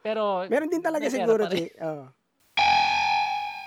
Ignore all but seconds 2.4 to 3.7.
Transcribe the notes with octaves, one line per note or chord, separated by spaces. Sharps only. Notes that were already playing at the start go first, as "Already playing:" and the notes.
G5 G#5